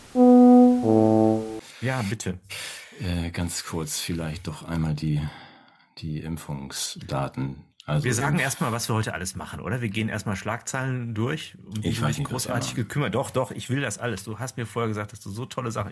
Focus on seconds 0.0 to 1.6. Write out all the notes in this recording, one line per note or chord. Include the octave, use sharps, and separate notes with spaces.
B3
A2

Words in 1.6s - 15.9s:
Ja, bitte. Äh, ganz kurz vielleicht doch einmal die, die Impfungsdaten. Also wir sagen erstmal, was wir heute alles machen, oder? Wir gehen erstmal Schlagzeilen durch. Um ich weiß nicht, großartig gekümmert. Doch, doch, ich will das alles. Du hast mir vorher gesagt, dass du so tolle Sachen.